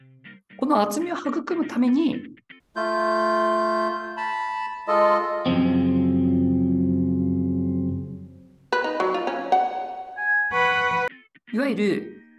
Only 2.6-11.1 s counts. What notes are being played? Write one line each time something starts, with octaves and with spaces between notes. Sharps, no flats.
A3 F4 G6
A5 B5
G#3 F4 A4 D#5
F#2 C#3 F3 C4
B4
D#4
F#3
F4
C#4
F#5
G#5
B4 F#5 C#6